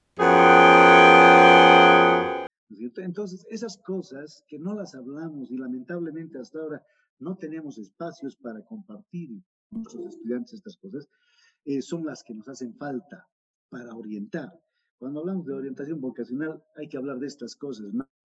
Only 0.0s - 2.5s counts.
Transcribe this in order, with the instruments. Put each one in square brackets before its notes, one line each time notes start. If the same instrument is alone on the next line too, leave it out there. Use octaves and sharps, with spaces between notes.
[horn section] F#2 F3 B3 G#4 F#5 G5